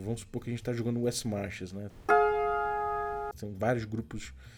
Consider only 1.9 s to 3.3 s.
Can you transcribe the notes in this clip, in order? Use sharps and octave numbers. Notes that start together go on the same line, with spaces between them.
G#4 F5